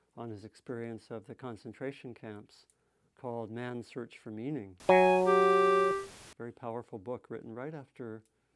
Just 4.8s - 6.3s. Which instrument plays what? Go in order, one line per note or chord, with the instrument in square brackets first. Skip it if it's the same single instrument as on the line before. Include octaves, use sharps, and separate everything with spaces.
[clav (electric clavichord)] F#3 [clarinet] G#5
[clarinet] G4